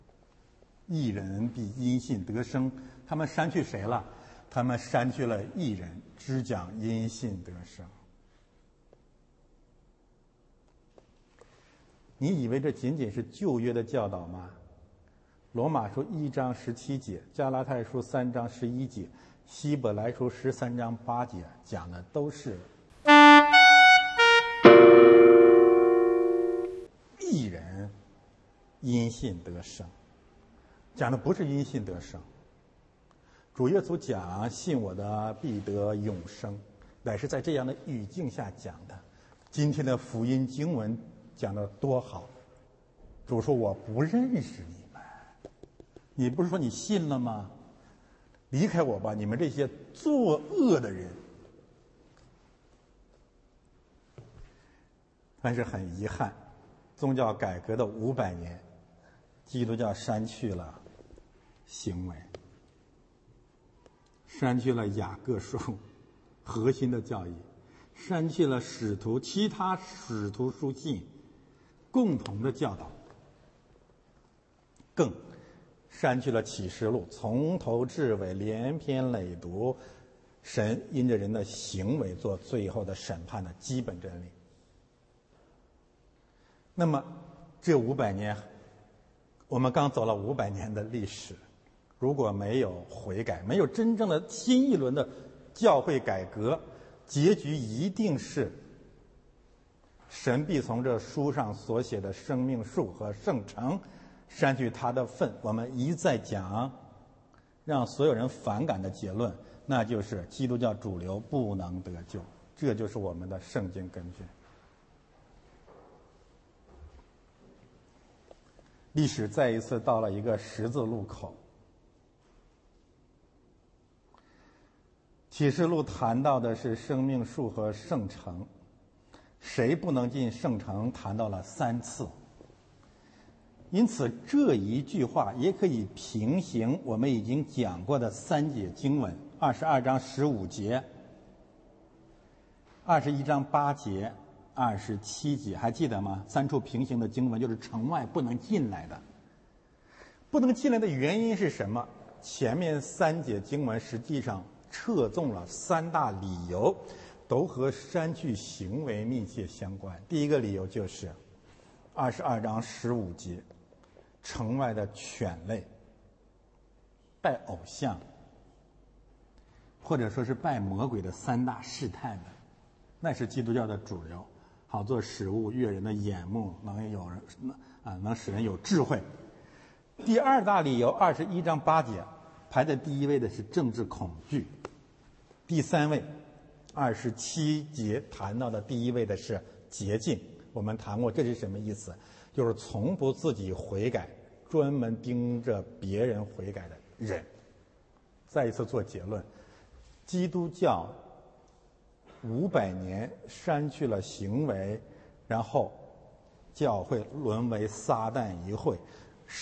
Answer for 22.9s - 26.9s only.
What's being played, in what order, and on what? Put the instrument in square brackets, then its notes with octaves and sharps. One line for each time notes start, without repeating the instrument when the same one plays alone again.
[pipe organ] D4
F#5
A#4
[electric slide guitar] F4 F#4 A#4 D5